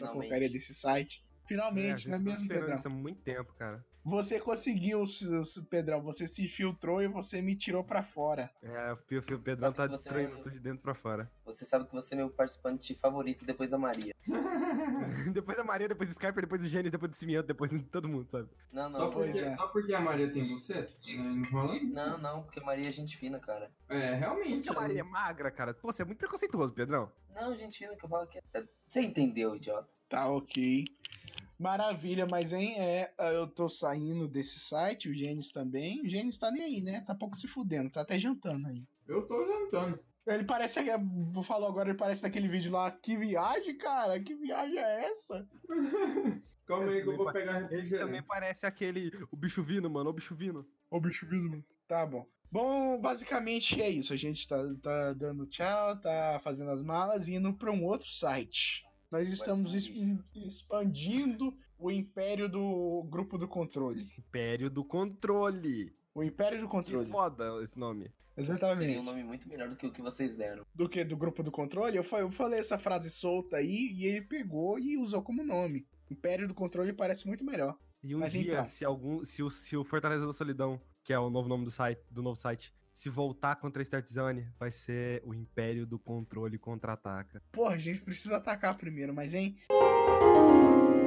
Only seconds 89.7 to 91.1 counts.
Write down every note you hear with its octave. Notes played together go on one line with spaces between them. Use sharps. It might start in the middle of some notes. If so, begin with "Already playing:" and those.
Already playing: G#4 C5
G4 A#4
G4 A#4
F4 G#4
D#4 G4
C#4 F4
C4 D#4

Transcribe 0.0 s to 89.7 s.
Finalmente. porcaria desse site. Finalmente, não é mesmo, Pedrão? Isso há muito tempo, cara. Você conseguiu, Pedrão. Você se filtrou e você me tirou pra fora. É, o Pedrão tá destruindo é- tudo de dentro pra fora. Você sabe que você é meu participante favorito depois da Maria. depois da Maria, depois do Skyper, depois do Gênesis, depois do Cimiento, depois de todo mundo, sabe? Não, não. Só porque, é. só porque a Maria tem você? Não falando? Não, não, porque Maria é gente fina, cara. É, realmente. Porque a Maria é magra, cara. Pô, você é muito preconceituoso, Pedrão. Não, gente fina que eu falo que é. Você entendeu, idiota? Tá ok. Maravilha, mas hein, é, eu tô saindo desse site, o Gênesis também. O Gênesis tá nem aí, né? Tá pouco se fudendo, tá até jantando aí. Eu tô jantando. Ele parece, vou falar agora, ele parece daquele vídeo lá, que viagem, cara, que viagem é essa? Calma aí que eu vou pegar Ele também parece aquele. O bicho vindo, mano. O bicho vindo. Ô, bicho vindo, mano. Tá bom. Bom, basicamente é isso. A gente tá, tá dando tchau, tá fazendo as malas e indo pra um outro site. Nós estamos expandindo o império do grupo do controle. Império do Controle. O império do Que controle. foda esse nome. Seria um Exatamente. nome muito melhor do que o que vocês deram. Do que do grupo do controle, eu, fa- eu falei essa frase solta aí e ele pegou e usou como nome. Império do controle parece muito melhor. E um Mas dia, então. se algum. Se o, se o Fortaleza da Solidão, que é o novo nome do site, do novo site, se voltar contra a Start Zone, vai ser o Império do Controle contra-ataca. Porra, a gente precisa atacar primeiro, mas hein?